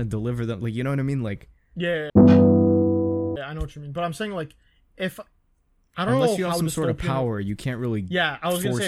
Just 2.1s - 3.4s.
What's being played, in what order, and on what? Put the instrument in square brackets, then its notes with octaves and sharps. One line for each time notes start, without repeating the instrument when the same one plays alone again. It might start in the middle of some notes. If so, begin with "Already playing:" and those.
[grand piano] G2 E3 B3 E4